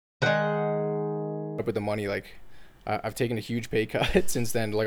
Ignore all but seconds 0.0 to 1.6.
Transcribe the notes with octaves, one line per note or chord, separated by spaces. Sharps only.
D#3 G#3 F#5